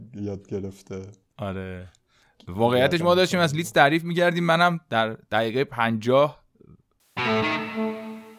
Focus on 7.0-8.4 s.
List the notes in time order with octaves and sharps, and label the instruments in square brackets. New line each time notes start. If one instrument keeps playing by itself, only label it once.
[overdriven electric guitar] B2
[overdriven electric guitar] A2 [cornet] A3
[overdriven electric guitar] D#3
[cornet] A3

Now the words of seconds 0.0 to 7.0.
یاد گرفته. آره. واقعیتش ما داشتیم از لیدز تعریف می‌کردیم. منم در دقیقه 50